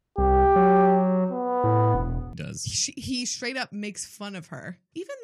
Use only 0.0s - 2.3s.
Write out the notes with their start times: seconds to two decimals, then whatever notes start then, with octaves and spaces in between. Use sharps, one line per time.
0.18 C2 G4
0.56 F#3
1.32 B3
1.64 A2
1.94 E1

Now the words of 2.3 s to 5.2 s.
does. She, he straight up makes fun of her, even